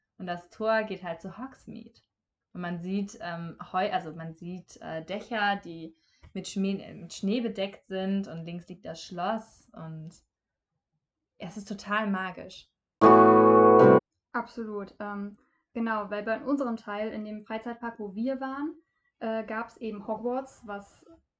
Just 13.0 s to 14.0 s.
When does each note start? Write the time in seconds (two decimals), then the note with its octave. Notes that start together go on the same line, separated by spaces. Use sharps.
13.01 A2 E3 B3 F#4
13.79 C3 G3 C4 F#4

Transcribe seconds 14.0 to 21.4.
Absolut. Ähm, genau, weil bei unserem Teil in dem Freizeitpark, wo wir waren, äh, gab es eben Hogwarts, was